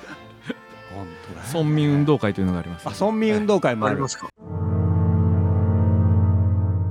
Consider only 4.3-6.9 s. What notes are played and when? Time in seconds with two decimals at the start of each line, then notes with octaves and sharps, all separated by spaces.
4.41 F#2 A2 C3 D#3 E3 A3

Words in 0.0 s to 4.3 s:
当だ村民運動会というのがあります、あ村民運動会もありますか？